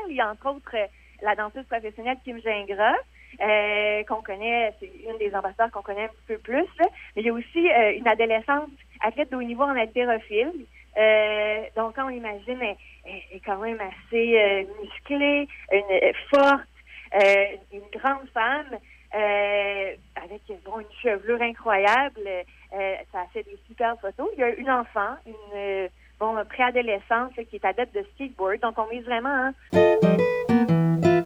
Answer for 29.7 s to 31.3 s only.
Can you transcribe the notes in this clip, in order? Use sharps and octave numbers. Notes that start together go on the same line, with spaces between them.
E4 F4 A4 D#5
F3 G3 D#5
B4
A#3 B3
E3
F4 B4 E5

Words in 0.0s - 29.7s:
Il y a entre autres euh, la danseuse professionnelle Kim Gingras, euh, qu'on connaît, c'est une des ambassadeurs qu'on connaît un petit peu plus. là. Mais il y a aussi euh, une adolescente athlète de haut niveau en haltérophile. Euh, donc, quand on imagine, elle, est quand même assez euh, musclée, une, euh, forte, euh, une grande femme, euh, avec bon, une chevelure incroyable. Euh, ça a fait des super photos. Il y a une enfant, une bon préadolescente qui est adepte de skateboard. Donc, on mise vraiment hein,